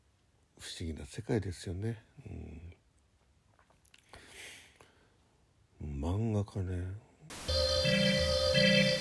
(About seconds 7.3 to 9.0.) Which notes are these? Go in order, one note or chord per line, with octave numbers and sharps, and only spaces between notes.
D#2 C5 D5
C#3 E3 G3
D#2
C#3 E3 G3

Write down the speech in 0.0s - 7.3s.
不思議な世界ですよね。うん。漫画家ね、